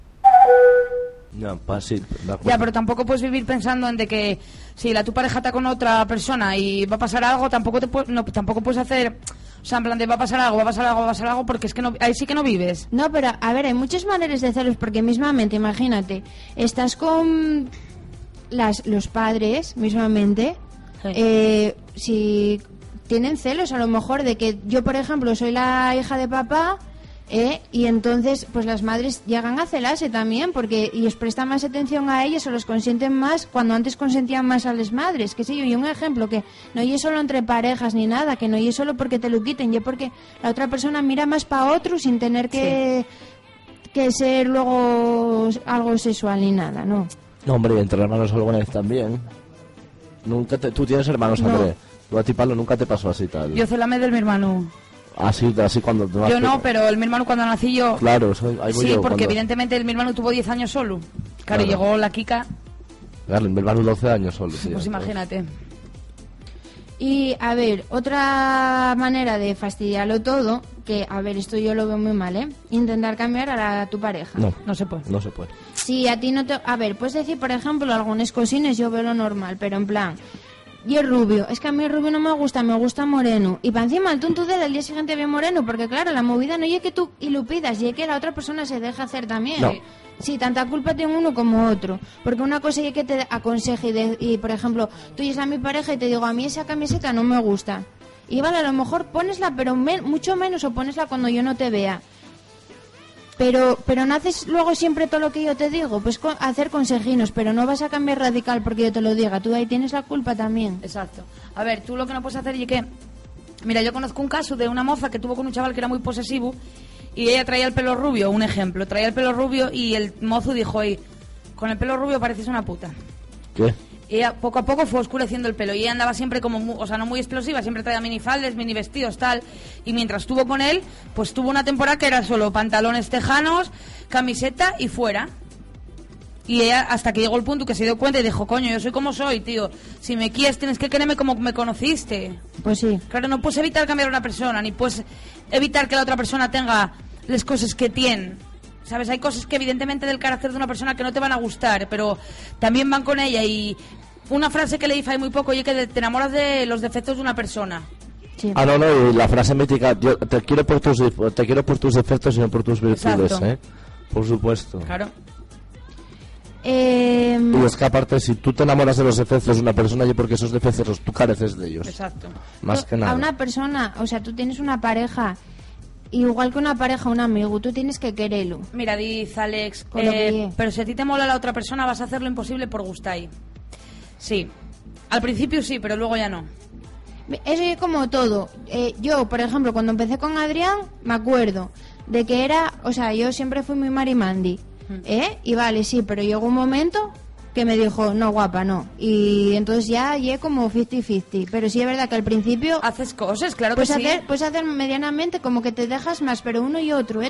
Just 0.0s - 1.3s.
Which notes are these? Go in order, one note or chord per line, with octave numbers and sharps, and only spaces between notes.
G5
F#5
G5
B4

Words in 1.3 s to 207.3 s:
Ya, sí, de acuerdo. Ya, pero tampoco puedes vivir pensando en de que si la tu pareja está con otra persona y va a pasar algo, tampoco te pu- no, tampoco puedes hacer, o sea, en plan de va a pasar algo, va a pasar algo, va a pasar algo, porque es que no, ahí sí que no vives. No, pero a ver, hay muchas maneras de celos porque mismamente, imagínate, estás con las, los padres, mismamente, Sí. eh, si tienen celos a lo mejor de que yo, por ejemplo, soy la hija de papá, eh, y entonces pues las madres llegan a celarse también porque y os prestan más atención a ellos o los consienten más cuando antes consentían más a las madres que sé yo y un ejemplo que no es solo entre parejas ni nada que no es solo porque te lo quiten y porque la otra persona mira más para otro sin tener que que ser luego algo sexual ni nada no No, hombre, y entre hermanos alguna también. Nunca te, tú tienes hermanos, No. André. Tú a ti, Pablo, nunca te pasó así tal. Yo celame del mi hermano. Así, así cuando te vas Yo no, pe- pero el mi hermano cuando nací yo... Claro, eso- ahí voy Sí, yo. porque cuando- evidentemente el mi hermano tuvo 10 años solo. Claro. Claro, llegó la Kika, Claro, mi hermano 12 años solo. pues imagínate. y a ver otra manera de fastidiarlo todo que a ver esto yo lo veo muy mal eh intentar cambiar a, la- a tu pareja No, No se puede. no se puede. Si a ti no te... A ver, puedes decir, por ejemplo, algunas cosines, yo veo lo normal, pero en plan... Y el rubio, es que a mí el rubio no me gusta, me gusta moreno. Y para encima el tonto de él al día siguiente ve moreno, porque claro, la movida no es que tú y lo pidas, y es que la otra persona se deja hacer también. No. Sí, tanta culpa tiene uno como otro. Porque una cosa es que te aconseje y, de- y, por ejemplo, tú y es a mi pareja y te digo, a mí esa camiseta no me gusta. Y vale, a lo mejor ponesla, pero men- mucho menos o ponesla cuando yo no te vea. Pero, pero no haces luego siempre todo lo que yo te digo, pues co- hacer consejinos, pero no vas a cambiar radical porque yo te lo diga, tú ahí tienes la culpa también. Exacto. A ver, tú lo que no puedes hacer y que... Mira, yo conozco un caso de una moza que tuvo con un chaval que era muy posesivo y ella traía el pelo rubio, un ejemplo, traía el pelo rubio y el mozo dijo, "Ey, con el pelo rubio pareces una puta. ¿Qué? Ella poco a poco fue oscureciendo el pelo y ella andaba siempre como, mu- o sea, no muy explosiva, siempre traía minifaldes, mini vestidos, tal. Y mientras estuvo con él, pues tuvo una temporada que era solo pantalones tejanos, camiseta y fuera. Y ella, hasta que llegó el punto que se dio cuenta y dijo, coño, yo soy como soy, tío. Si me quieres, tienes que quererme como me conociste. Pues sí. Claro, no puedes evitar cambiar a una persona, ni puedes evitar que la otra persona tenga las cosas que tiene. ¿Sabes? Hay cosas que evidentemente del carácter de una persona que no te van a gustar, pero también van con ella. Y una frase que le dije hay muy poco, y que te enamoras de los defectos de una persona. sí. Ah, no, no, y la frase mítica, yo te quiero por tus, te quiero por tus defectos y no por tus virtudes, Exacto. ¿eh? Por supuesto. Claro. Eh, Y es que aparte, si tú te enamoras de los defectos de una persona, yo porque esos defectos tú careces de ellos. Exacto. Más tú- que nada. A una persona, o sea, tú tienes una pareja, igual que una pareja, un amigo, tú tienes que quererlo. Mira, dice Alex, eh, pero si a ti te mola la otra persona, vas a hacer lo imposible por gustar. Sí. Al principio sí, pero luego ya no. Eso es como todo. Eh, yo, por ejemplo, cuando empecé con Adrián, me acuerdo de que era, o sea, yo siempre fui muy marimandi, ¿eh? Y vale, sí, pero llegó un momento que me dijo, no, guapa, no. Y entonces ya llegué como 50-50. Pero sí es verdad que al principio Haces cosas, claro que puedes sí. hacer, puedes hacer medianamente como que te dejas más, pero uno y otro, ¿eh?